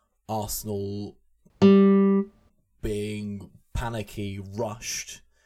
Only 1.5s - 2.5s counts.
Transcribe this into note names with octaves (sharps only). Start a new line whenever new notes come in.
G3